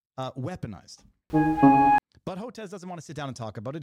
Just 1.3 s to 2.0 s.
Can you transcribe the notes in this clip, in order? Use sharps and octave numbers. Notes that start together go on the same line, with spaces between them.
D#3 G#5
G#5
C#3